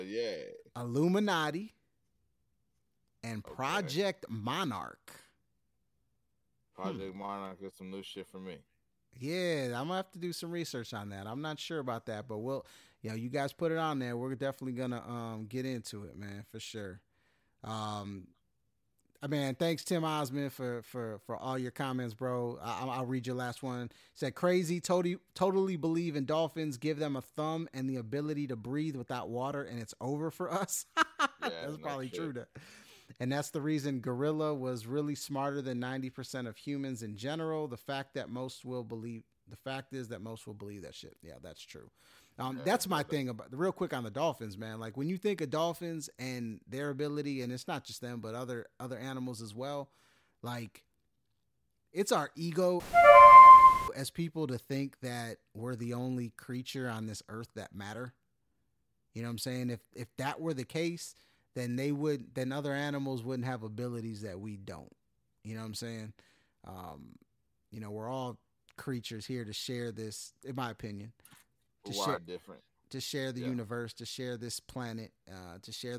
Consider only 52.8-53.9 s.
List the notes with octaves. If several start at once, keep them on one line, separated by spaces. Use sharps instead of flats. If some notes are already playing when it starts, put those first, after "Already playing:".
F5
D5
C6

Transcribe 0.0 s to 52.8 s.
yeah. Illuminati and okay. Project Monarch. Project hmm. Monarch is some new shit for me. Yeah, I'm gonna have to do some research on that. I'm not sure about that, but we'll, you know, you guys put it on there. We're definitely gonna um get into it, man, for sure. Um, Uh, I mean, thanks Tim Osmond for for for all your comments, bro. I, will read your last one. said crazy, totally totally believe in dolphins. Give them a thumb and the ability to breathe without water, and it's over for us. yeah, That's probably true. That and that's the reason gorilla was really smarter than 90% of humans in general. The fact that most will believe the fact is that most will believe that shit. Yeah, that's true. Um, yeah, that's my thing about real quick on the dolphins, man. Like when you think of dolphins and their ability, and it's not just them, but other other animals as well. Like it's our ego